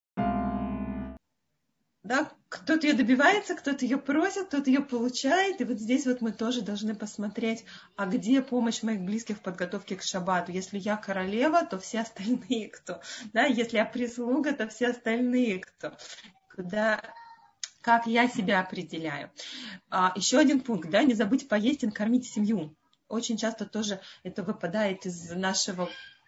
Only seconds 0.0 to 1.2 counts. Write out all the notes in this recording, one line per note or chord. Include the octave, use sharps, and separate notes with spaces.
C2 B2 G#3 F5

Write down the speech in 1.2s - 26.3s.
да, кто-то ее добивается, кто-то ее просит, кто-то ее получает. И вот здесь вот мы тоже должны посмотреть, а где помощь моих близких в подготовке к шаббату. Если я королева, то все остальные кто. Да, если я прислуга, то все остальные кто. Куда как я себя определяю. А, еще один пункт, да, не забыть поесть и накормить семью. Очень часто тоже это выпадает из нашего